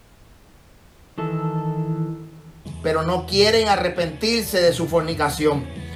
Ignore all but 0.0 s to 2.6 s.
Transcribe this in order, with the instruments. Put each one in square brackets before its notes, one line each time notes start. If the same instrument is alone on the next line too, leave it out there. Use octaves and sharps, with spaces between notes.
[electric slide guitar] D#3 E3 A4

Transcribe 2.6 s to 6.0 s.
pero no quieren arrepentirse de su fornicación.